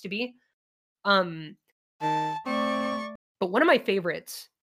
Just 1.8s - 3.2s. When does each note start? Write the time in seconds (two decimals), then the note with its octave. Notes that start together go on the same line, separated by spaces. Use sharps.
2.02 D#3 A5
2.46 A3 C4 D5 C#6